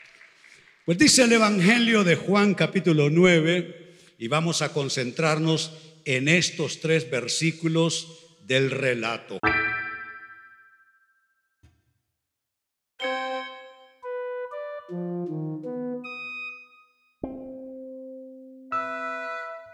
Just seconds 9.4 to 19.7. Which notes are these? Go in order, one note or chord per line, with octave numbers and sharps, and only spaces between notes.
E6 G6 A6 B6 D7
C4 C5 G5 G#6 C#7 G7
B4
D5
F3
D#3
B3
D#6
C4
B4 E5 E6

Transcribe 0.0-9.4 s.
Pues dice el Evangelio de Juan capítulo 9 y vamos a concentrarnos en estos tres versículos del relato.